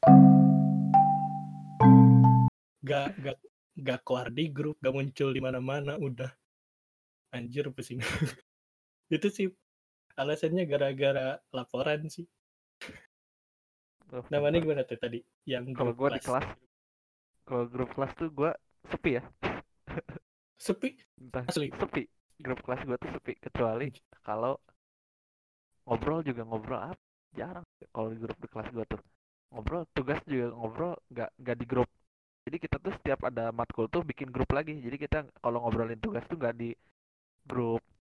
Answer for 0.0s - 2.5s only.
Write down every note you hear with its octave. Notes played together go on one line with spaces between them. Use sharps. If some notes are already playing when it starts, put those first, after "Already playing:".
E5
D3 G3 C4 F#5
G5
B2 G3 C4 A5
A5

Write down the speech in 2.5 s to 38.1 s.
gak gak nggak keluar di grup nggak muncul di mana-mana udah anjir pusing itu sih alasannya gara-gara laporan sih namanya gimana tuh tadi? Yang kalau gue di kelas. kalau grup kelas tuh gue sepi ya. Sepi? Entah Asli? sepi. Grup kelas gue tuh sepi kecuali kalau ngobrol juga ngobrol apa jarang. Kalau di grup di kelas gue tuh. Ngobrol tugas juga ngobrol nggak nggak di grup. Jadi kita tuh setiap ada matkul tuh bikin grup lagi. Jadi kita kalau ngobrolin tugas tuh nggak di grup